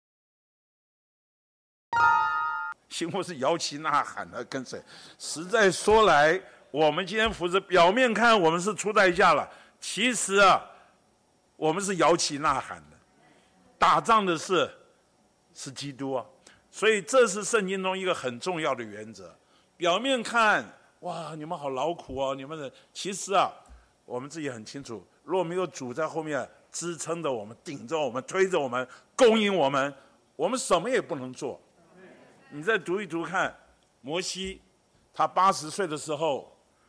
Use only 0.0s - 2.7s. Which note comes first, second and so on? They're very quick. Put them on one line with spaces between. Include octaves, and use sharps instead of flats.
A#5 F6 D#6 A5